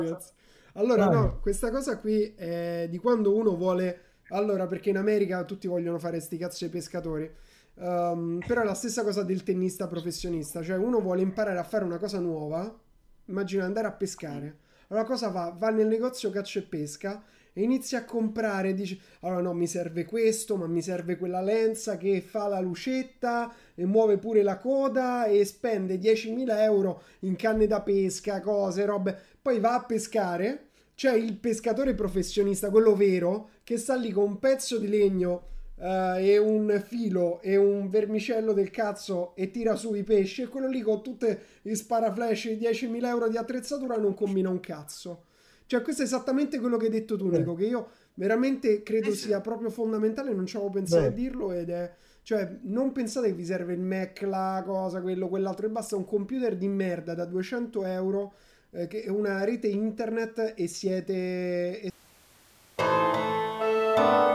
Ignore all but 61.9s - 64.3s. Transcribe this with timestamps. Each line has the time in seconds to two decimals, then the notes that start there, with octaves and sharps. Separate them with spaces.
62.79 E3 A3 D#4 C5
63.14 A3 A4
63.60 A4 E5
63.97 A3 B3 C4 D4 A#4